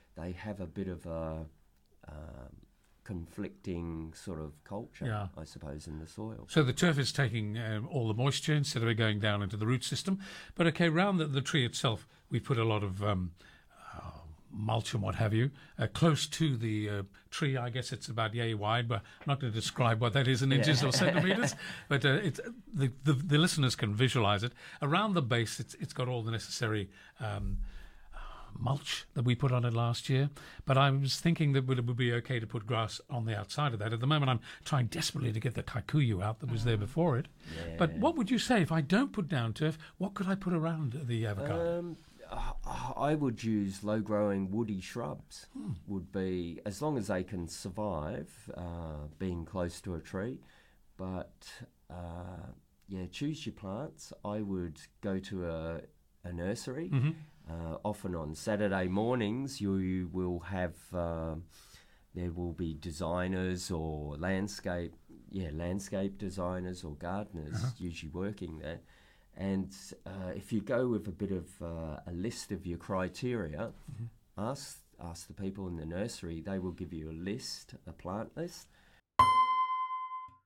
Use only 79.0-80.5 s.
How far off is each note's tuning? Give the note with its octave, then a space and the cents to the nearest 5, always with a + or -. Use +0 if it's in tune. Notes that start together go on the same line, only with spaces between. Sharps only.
C6 -30